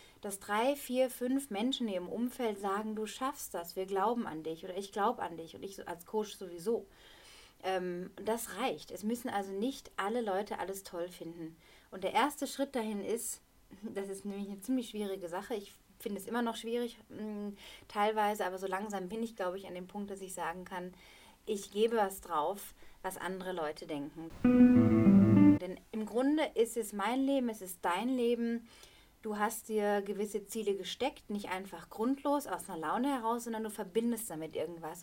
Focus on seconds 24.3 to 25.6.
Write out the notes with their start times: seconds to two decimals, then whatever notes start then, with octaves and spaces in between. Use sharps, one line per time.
24.45 B3 B4
24.60 B3
24.76 A2
24.91 A2
25.06 G3
25.22 A2
25.36 D4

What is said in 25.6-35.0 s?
Denn im Grunde ist es mein Leben, es ist dein Leben. Du hast dir gewisse Ziele gesteckt, nicht einfach grundlos aus einer Laune heraus, sondern du verbindest damit irgendwas.